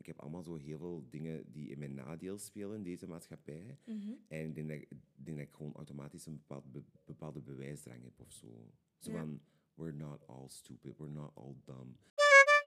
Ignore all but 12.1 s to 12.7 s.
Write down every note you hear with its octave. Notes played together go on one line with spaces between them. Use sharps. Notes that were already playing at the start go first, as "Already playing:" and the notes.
D5
C#5
D5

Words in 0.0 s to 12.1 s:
Ik heb allemaal zo heel veel dingen die in mijn nadeel spelen in deze maatschappij. En ik denk, dat, ik ik denk dat ik gewoon automatisch een bepaald, be- bepaalde bewijsdrang heb of zo. Zo Ja. van, we're not all stupid, we're not all dumb.